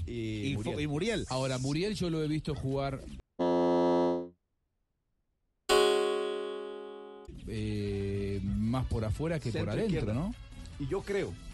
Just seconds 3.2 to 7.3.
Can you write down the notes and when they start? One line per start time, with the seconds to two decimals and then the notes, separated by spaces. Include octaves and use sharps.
3.40 F2
5.69 G#3 C#4 F#4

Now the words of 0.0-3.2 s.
Y, Muriel. y Muriel. Ahora, Muriel yo lo he visto jugar